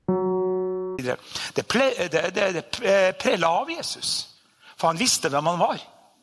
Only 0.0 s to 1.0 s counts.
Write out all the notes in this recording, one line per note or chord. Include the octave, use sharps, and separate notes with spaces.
F#3